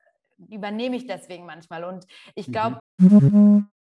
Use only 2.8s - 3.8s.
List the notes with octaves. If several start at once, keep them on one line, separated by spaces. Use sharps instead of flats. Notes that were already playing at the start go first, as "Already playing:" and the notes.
F#3
G#3
C#3
G#3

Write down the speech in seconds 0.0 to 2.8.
übernehme ich deswegen manchmal. Und ich glaube, mhm.